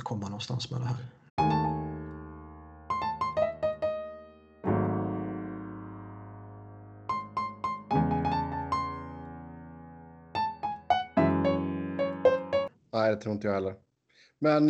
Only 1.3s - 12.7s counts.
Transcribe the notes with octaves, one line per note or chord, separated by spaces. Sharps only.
D#2 D#3 A3 G#5
A5
G#5
C6
A5
C6
D#5
E5
D#5
D#5
G#1 G#2 F#3 A3
C6
C6
C6
E2 C#3 G#3 G#5
G#5
G#5
A5
A5
C6
A5
G#5
F#5
F#2 E3 G#3 E5
C#5
C#5
C5
C#5